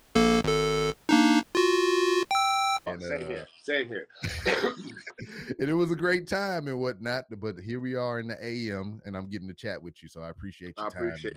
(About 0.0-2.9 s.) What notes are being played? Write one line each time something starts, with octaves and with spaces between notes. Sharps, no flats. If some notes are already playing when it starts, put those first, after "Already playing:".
A#1 A#3 A4
G#1 A4
A#3 D4 D#4
F4 F#4
G5 E6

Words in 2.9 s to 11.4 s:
And, Same uh, here. Same here. and it was a great time and whatnot. But here we are in the AM and I'm getting to chat with you. So I appreciate your I appreciate